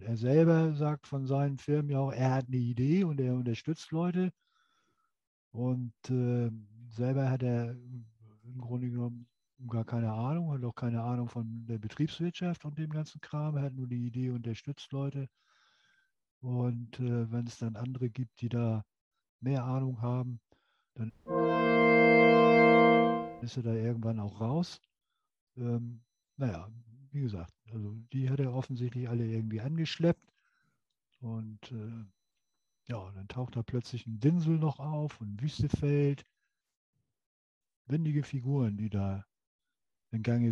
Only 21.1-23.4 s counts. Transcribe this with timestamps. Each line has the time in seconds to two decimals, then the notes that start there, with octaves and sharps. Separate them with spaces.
21.29 E3 A#3 C5